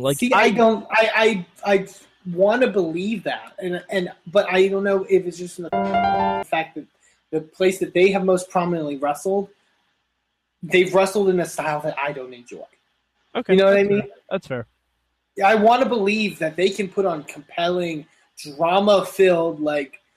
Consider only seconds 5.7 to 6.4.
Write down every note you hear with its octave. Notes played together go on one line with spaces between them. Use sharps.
G3 F5
G3 F5
G5
G3
A5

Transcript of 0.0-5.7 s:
Like See, I, don't. I I, I want to believe that, and and but I don't know if it's just in the